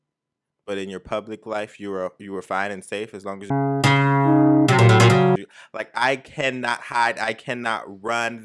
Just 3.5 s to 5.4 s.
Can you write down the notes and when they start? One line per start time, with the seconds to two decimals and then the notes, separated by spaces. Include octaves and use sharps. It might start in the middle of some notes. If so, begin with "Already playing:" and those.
Already playing: C#3
3.84 C#3
4.26 D#4
4.68 C3 F#3
4.79 A#2
4.89 A2
5.00 A#2
5.10 C#3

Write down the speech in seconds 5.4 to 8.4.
you like I cannot hide, I cannot run.